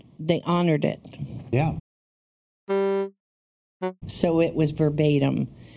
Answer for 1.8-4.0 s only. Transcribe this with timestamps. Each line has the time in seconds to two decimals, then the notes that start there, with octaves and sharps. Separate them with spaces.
2.69 G3
3.82 F#3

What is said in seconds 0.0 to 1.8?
they honored it. Yeah.